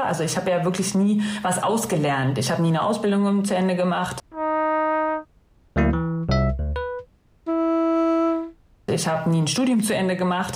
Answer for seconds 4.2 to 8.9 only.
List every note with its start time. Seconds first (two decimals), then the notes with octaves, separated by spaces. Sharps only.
4.34 D#4
5.76 D2 F#3 A#3 E4
5.93 E3
6.29 C2 E5
6.60 D2
6.76 B4
7.48 E4